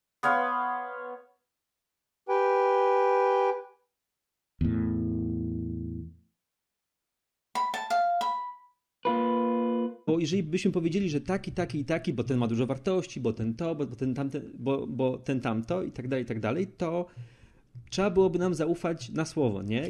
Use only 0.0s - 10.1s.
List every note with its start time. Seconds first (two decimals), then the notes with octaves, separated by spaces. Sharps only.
0.23 B3 C#5 F5 C6
2.29 G4 B4 G5 G#5
4.61 E2 A2
7.55 B5
7.74 A5
7.90 F5
8.21 B5
9.05 A#3 F4 B4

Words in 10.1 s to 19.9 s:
bo jeżeli byśmy powiedzieli, że taki, taki i taki, bo ten ma dużo wartości, bo ten to, bo ten tamten, bo, bo ten tamto i tak dalej, i tak dalej, to trzeba byłoby nam zaufać na słowo, nie?